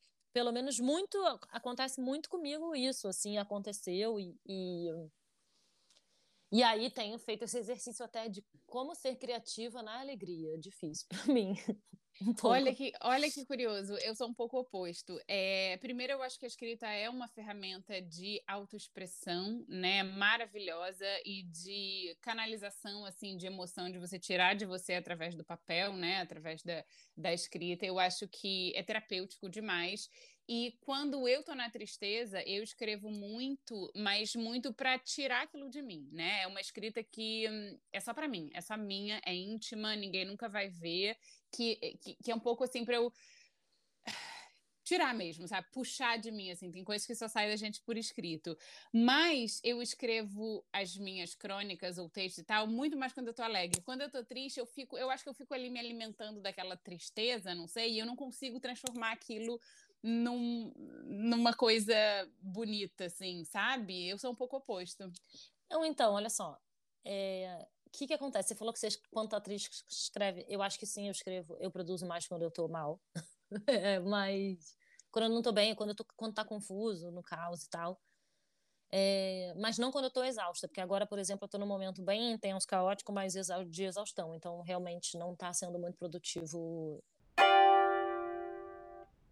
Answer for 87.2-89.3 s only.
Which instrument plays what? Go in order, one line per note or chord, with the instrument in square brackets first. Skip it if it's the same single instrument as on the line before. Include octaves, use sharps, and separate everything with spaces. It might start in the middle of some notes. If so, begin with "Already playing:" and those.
[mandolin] F4 G4 C#5 D5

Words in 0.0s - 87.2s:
Pelo menos muito, acontece muito comigo isso, assim, aconteceu e, e e aí tenho feito esse exercício até de como ser criativa na alegria. Difícil para mim. Olha, que, olha que curioso, eu sou um pouco oposto. É, primeiro, eu acho que a escrita é uma ferramenta de autoexpressão, né? Maravilhosa e de canalização, assim, de emoção, de você tirar de você através do papel, né? Através da, da escrita. Eu acho que é terapêutico demais. E quando eu tô na tristeza, eu escrevo muito, mas muito para tirar aquilo de mim, né? É uma escrita que hum, é só para mim, é só minha, é íntima, ninguém nunca vai ver que, que, que é um pouco assim para eu tirar mesmo, sabe? Puxar de mim, assim, tem coisas que só saem da gente por escrito. Mas eu escrevo as minhas crônicas ou textos e tal, muito mais quando eu tô alegre. Quando eu tô triste, eu fico, eu acho que eu fico ali me alimentando daquela tristeza, não sei, e eu não consigo transformar aquilo num, numa coisa bonita, assim, sabe? Eu sou um pouco oposto. Não, então, olha só. É, que, que acontece? Você falou que você, quando atriz escreve, eu acho que sim, eu escrevo, eu produzo mais quando eu tô mal. é, mas quando eu não tô bem, quando eu tô, quando tá confuso, no caos e tal. É, mas não quando eu tô exausta, porque agora, por exemplo, eu tô num momento bem intenso, caótico, mas de exaustão. Então, realmente não tá sendo muito produtivo